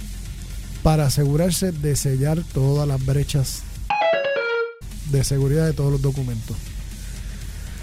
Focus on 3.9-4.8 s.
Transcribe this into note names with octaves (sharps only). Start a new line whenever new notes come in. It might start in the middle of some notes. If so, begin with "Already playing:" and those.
G#5
E5
C#5
C#5
A#4